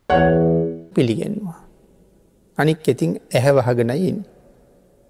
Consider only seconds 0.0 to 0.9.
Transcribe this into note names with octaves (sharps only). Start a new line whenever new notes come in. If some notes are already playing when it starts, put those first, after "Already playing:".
E2 C#5 F#5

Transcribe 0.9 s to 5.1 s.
පිළිගැන්වා. අනික් ඇතින් ඇහැ වහගෙනයින්.